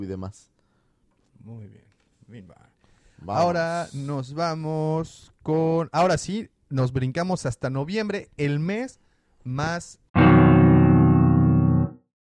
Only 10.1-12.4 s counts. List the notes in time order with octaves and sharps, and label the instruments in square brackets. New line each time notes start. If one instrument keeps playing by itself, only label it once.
[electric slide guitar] F2 B2 D#3 F#3